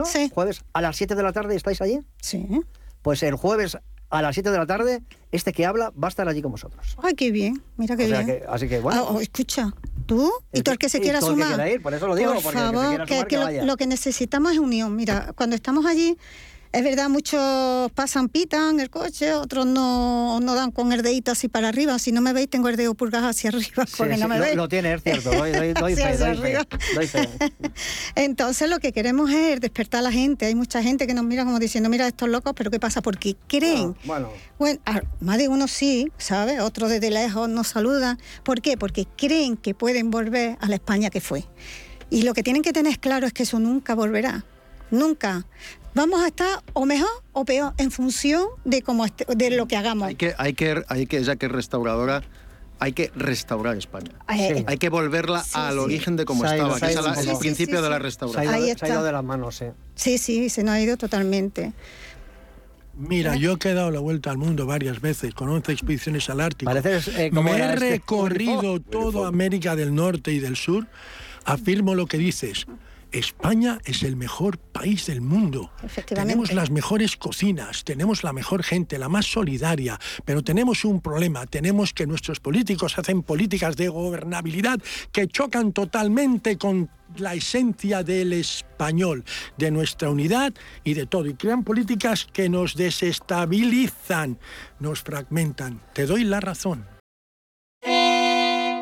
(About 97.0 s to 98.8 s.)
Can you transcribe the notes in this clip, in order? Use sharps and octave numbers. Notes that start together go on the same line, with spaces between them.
B3 F4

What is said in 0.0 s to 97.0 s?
Sí. ¿Jueves a las 7 de la tarde estáis allí? Sí. Pues el jueves a las 7 de la tarde, este que habla va a estar allí con vosotros. Ay, qué bien, mira qué bien. así que bueno. Ah, oh, escucha, tú y todo el que se quiera sumar. ir, por eso lo digo, por favor, que, lo, que necesitamos es unión. Mira, cuando estamos allí es verdad, muchos pasan, pitan el coche, otros no, no dan con el dedito así para arriba. Si no me veis, tengo el dedo pulgar hacia arriba porque no me veis. Lo, tiene, es cierto, doy, doy, doy, fe, doy, fe, Entonces lo que queremos es despertar a la gente. Hay mucha gente que nos mira como diciendo, mira estos locos, pero ¿qué pasa? Porque creen. Ah, bueno. bueno más de uno sí, ¿sabes? Otros desde lejos nos saludan. ¿Por qué? Porque creen que pueden volver a la España que fue. Y lo que tienen que tener claro es que eso nunca volverá. Nunca vamos a estar o mejor o peor en función de cómo de lo que hagamos. Hay que, hay que, hay que, ya que es restauradora, hay que restaurar España. Eh, hay que volverla al origen de cómo estaba, que es el principio de la restauración. Se ha, ido, de las manos, sí. Sí, sí, se nos ha ido totalmente. Mira, yo he dado la vuelta al mundo varias veces con 11 expediciones al Ártico. Eh, Me he este recorrido toda América del Norte y del Sur. Afirmo lo que dices. España es el mejor país del mundo. Tenemos las mejores cocinas, tenemos la mejor gente, la más solidaria, pero tenemos un problema, tenemos que nuestros políticos hacen políticas de gobernabilidad que chocan totalmente con la esencia del español, de nuestra unidad y de todo, y crean políticas que nos desestabilizan, nos fragmentan. Te doy la razón.